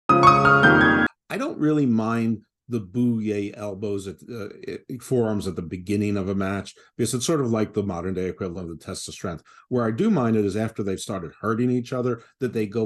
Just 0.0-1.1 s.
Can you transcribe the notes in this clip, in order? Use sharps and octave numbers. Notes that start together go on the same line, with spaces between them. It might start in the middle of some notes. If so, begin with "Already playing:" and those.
C#3 F3 G#3 D#6
C#6
D#6
F6
F2 D#3 G3 A#3 G6
G#6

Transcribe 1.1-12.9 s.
I don't really mind the bouye elbows at uh, forearms at the beginning of a match because it's sort of like the modern day equivalent of the test of strength. Where I do mind it is after they've started hurting each other that they go